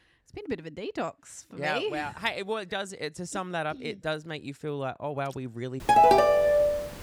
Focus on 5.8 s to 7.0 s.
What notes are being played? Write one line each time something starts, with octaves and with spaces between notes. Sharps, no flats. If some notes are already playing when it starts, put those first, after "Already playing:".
G#5
E5
B4
G4
D5